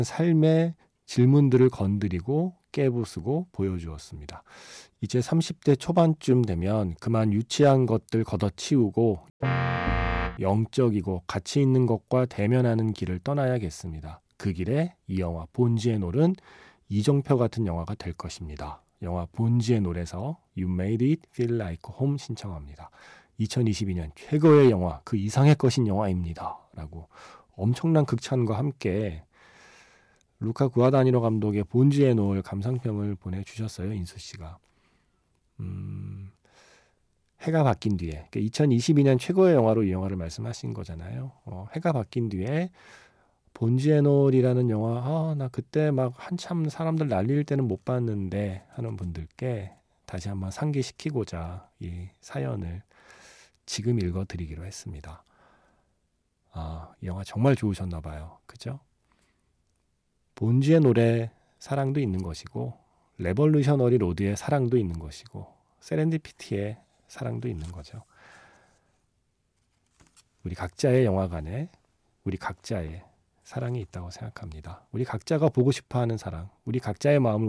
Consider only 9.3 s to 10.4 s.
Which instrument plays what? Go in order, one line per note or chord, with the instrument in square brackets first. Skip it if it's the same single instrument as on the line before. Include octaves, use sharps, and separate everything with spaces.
[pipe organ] F2 A#3 [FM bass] C3
[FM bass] A1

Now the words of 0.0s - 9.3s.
삶의 질문들을 건드리고 깨부수고 보여주었습니다. 이제 30대 초반쯤 되면 그만 유치한 것들 걷어치우고